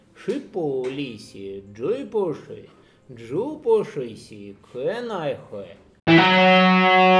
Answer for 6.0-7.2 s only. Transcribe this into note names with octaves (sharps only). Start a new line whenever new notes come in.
E3
F#3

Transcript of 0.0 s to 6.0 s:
шипу лиси, джуйпуши, джупушиси, кэнайхэ,